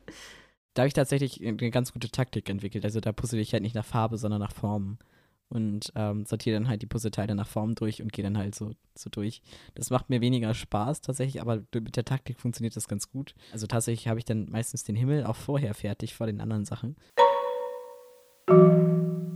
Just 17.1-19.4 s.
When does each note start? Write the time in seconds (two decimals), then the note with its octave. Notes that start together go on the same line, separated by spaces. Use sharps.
17.18 B4 C#5 A#5 B5 C#6
18.48 E3 F#3 F#4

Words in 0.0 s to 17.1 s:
da habe ich tatsächlich eine ganz gute Taktik entwickelt. Also da puzzle ich halt nicht nach Farbe, sondern nach Formen und ähm, sortiere dann halt die Puzzleteile nach Form durch und gehe dann halt so, so durch. Das macht mir weniger Spaß tatsächlich, aber mit der Taktik funktioniert das ganz gut. Also tatsächlich habe ich dann meistens den Himmel auch vorher fertig vor den anderen Sachen.